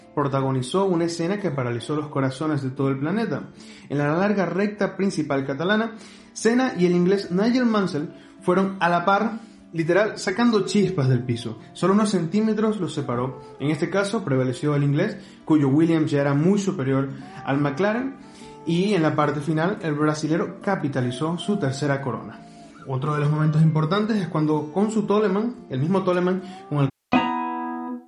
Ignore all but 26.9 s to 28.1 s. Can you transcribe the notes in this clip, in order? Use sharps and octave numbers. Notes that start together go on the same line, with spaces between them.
B3 E4 A#5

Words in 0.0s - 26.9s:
protagonizó una escena que paralizó los corazones de todo el planeta. En la larga recta principal catalana, Senna y el inglés Nigel Mansell fueron a la par, literal, sacando chispas del piso. Solo unos centímetros los separó. En este caso prevaleció el inglés, cuyo Williams ya era muy superior al McLaren, y en la parte final el brasilero capitalizó su tercera corona. Otro de los momentos importantes es cuando con su Toleman, el mismo Toleman con el